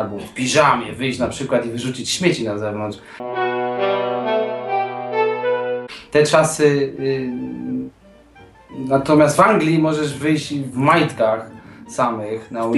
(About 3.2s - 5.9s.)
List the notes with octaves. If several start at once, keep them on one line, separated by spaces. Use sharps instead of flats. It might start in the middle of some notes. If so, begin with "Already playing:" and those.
Already playing: B2
F#4
G3
B2 A3
G4
A4
B4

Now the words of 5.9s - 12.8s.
Te czasy... Y, natomiast w Anglii możesz wyjść w majtkach samych na W ulicę.